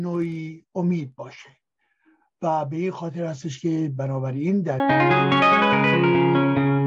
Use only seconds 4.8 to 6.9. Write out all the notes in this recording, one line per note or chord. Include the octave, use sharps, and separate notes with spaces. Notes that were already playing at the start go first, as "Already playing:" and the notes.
Already playing: C#4
C#3 D#4
F4
F#3 G#4
C#4 C#5
D#5
G#3 C#5
B4
C#3 A#4
B4
F3
A#4
C#3
C#4
C#3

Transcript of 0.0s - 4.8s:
نوعی امید باشه. و به این خاطر هستش که بنابراین در